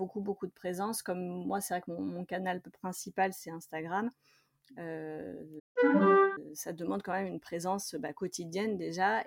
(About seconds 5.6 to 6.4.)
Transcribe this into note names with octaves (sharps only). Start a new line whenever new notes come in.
B4
C#4
D4
G3
G4